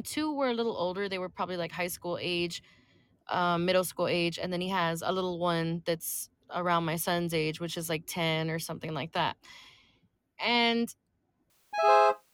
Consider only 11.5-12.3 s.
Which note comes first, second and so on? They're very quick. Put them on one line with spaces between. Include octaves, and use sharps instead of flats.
G#5 E5 G#4 C5